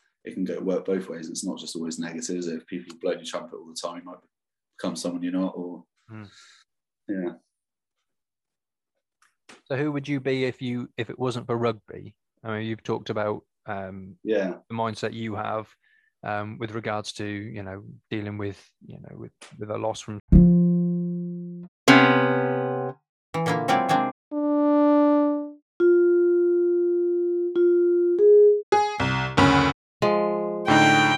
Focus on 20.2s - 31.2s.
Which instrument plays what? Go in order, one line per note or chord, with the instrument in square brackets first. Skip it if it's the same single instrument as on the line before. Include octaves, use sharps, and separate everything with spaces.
[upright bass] F3 F4
[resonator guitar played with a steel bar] C3 B3 C#4
[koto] E3
A#2 D3 A#3 E4 F4
F#3 G#3 C4 E4 F4 D5
C3 G#3 A#3 C4 D4
[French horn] D4
[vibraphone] F4
F4
G#4
[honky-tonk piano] G#4
C2
F#1 D2 C#4 B5
[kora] F3 G#3
[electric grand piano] A2 D3 D#4 [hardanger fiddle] G5